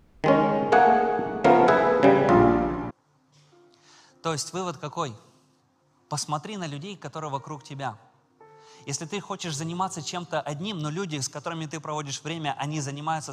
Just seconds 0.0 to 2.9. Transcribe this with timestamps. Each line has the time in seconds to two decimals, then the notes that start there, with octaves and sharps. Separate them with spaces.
0.24 D#3 G#3 C#4
0.72 A3 A#3 G#4 F#5
1.44 C#3 F3 A3 B3 A#4
1.68 G#4 B4 E5
2.03 C#3 G3
2.29 A#1 F4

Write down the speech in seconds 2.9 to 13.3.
То есть вывод какой? Посмотри на людей, которые вокруг тебя. Если ты хочешь заниматься чем-то одним, но люди, с которыми ты проводишь время, они занимаются